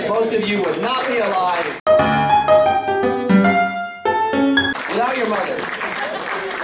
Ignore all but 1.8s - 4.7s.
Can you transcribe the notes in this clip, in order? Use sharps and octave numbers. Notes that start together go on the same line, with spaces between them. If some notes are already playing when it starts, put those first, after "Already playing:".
D#5
D2
G#5
D#5
G5
G4
B3
G3
F5
A4
C#4
G#6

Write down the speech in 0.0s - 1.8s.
Most of you would not be alive